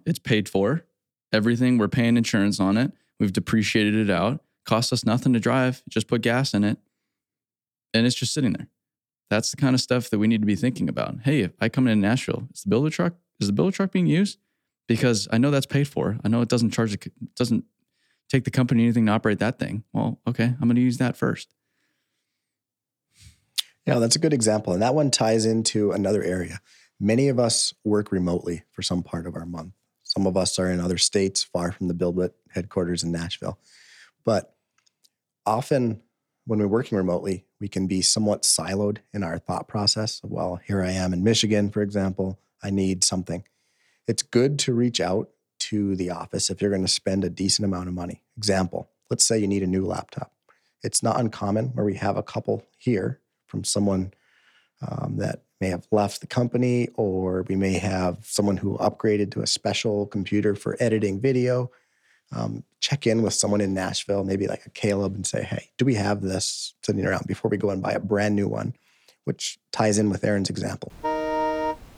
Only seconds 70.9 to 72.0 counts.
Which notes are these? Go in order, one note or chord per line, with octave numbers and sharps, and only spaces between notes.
D#4 A#4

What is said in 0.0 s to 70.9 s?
It's paid for. Everything, we're paying insurance on it. We've depreciated it out. Cost us nothing to drive. Just put gas in it. And it's just sitting there. That's the kind of stuff that we need to be thinking about. Hey, if I come in Nashville, is the builder truck, is the builder truck being used? because I know that's paid for. I know it doesn't charge, it doesn't take the company anything to operate that thing. Well, okay, I'm going to use that first. Yeah, that's a good example. And that one ties into another area. Many of us work remotely for some part of our month. Some of us are in other states far from the BuildWitt headquarters in Nashville. But often when we're working remotely, we can be somewhat siloed in our thought process. Well, here I am in Michigan, for example. I need something. It's good to reach out to the office if you're going to spend a decent amount of money. Example, let's say you need a new laptop. It's not uncommon where we have a couple here from someone um, that may have left the company, or we may have someone who upgraded to a special computer for editing video. Um, check in with someone in Nashville, maybe like a Caleb, and say, hey, do we have this sitting around before we go and buy a brand new one? Which ties in with Aaron's example.